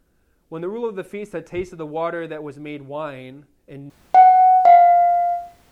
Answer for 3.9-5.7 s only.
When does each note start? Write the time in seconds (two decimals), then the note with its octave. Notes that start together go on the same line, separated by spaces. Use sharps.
4.14 F#5
4.65 F5